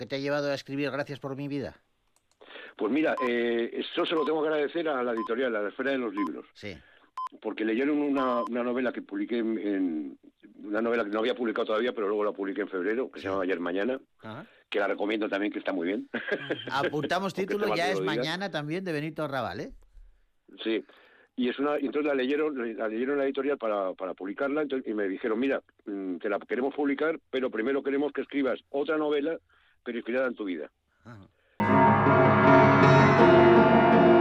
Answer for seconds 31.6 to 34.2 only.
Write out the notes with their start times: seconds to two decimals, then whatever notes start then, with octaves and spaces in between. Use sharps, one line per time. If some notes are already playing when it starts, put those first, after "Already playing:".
Already playing: G#1
31.69 F#2 C#3
31.87 G#1
32.06 F#2 C#3
32.25 G#1
32.43 F#2 C#3
32.62 G#1
32.81 F#2 C#3
32.99 F#1
33.18 F#2 F3 A#3
33.36 F#1
33.55 F#2 F3 A#3
33.74 F#1
33.92 F#2 F3 A#3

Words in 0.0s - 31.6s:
¿Qué te ha llevado a escribir Gracias por mi vida? Pues mira, eh, eso se lo tengo que agradecer a la editorial, a la esfera de los libros. Sí porque leyeron una, una novela que publiqué en, una novela que no había publicado todavía, pero luego la publiqué en febrero, que se llama Ayer Mañana, que la recomiendo también, que está muy bien. Apuntamos título, ya es Mañana también, de Benito Raval, ¿eh? Sí, y es una entonces la leyeron la leyeron la editorial para, para publicarla y me dijeron mira mm, te la queremos publicar pero primero queremos que escribas otra novela pero inspirada en tu vida